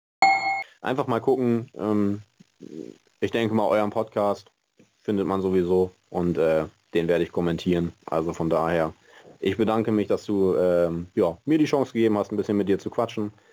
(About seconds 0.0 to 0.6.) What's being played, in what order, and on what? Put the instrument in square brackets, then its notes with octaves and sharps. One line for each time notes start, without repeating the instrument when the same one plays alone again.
[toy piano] G5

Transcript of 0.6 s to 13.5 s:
Einfach mal gucken. Ähm, ich denke mal, euren Podcast findet man sowieso und äh, den werde ich kommentieren. Also von daher, ich bedanke mich, dass du ähm, ja, mir die Chance gegeben hast, ein bisschen mit dir zu quatschen